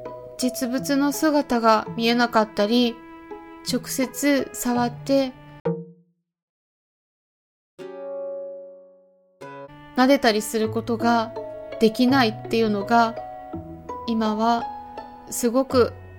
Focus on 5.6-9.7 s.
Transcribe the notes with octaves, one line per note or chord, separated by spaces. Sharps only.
E3 F3 A#4
F#3 C#4 G4
C#3 B4